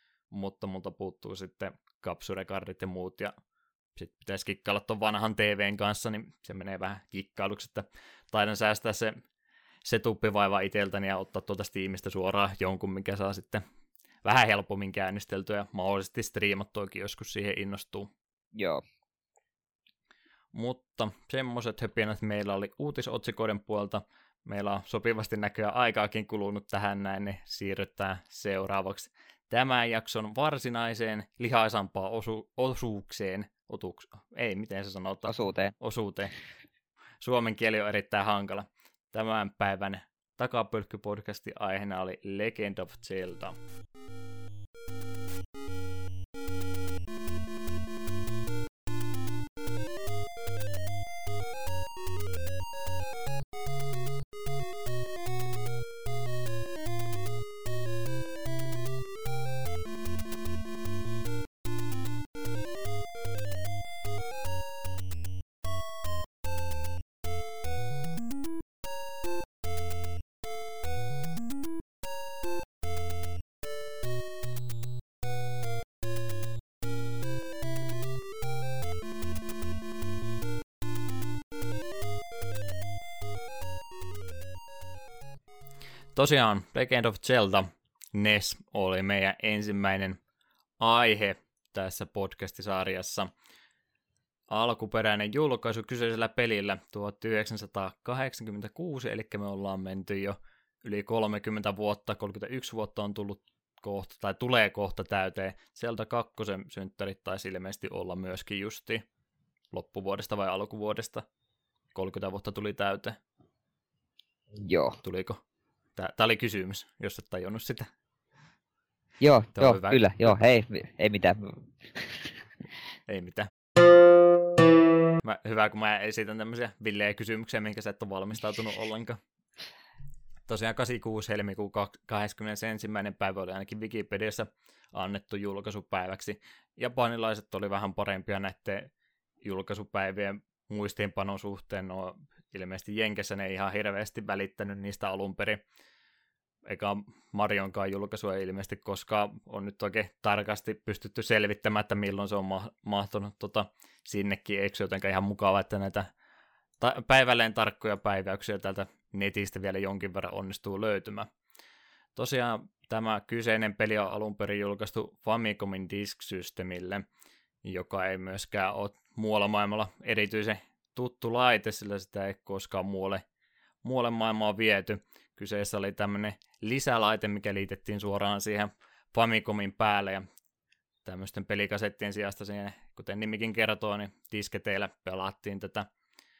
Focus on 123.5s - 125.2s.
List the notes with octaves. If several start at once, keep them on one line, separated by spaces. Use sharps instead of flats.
F3
E3